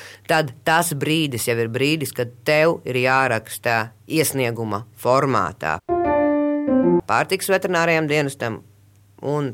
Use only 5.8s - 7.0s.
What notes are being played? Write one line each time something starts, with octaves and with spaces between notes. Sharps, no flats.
F4
D4
C4
F3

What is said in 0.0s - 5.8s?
Tad tas brīdis jau ir brīdis, kad tev ir jāraksta iesnieguma formātā